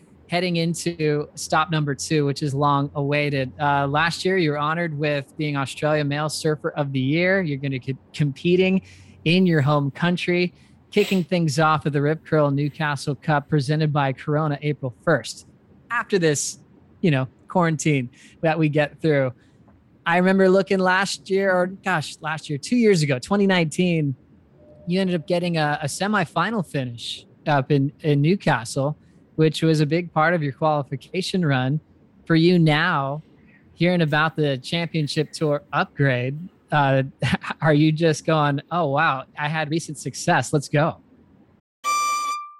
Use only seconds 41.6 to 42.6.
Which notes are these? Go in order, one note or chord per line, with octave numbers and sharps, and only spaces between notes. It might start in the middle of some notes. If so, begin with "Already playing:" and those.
D6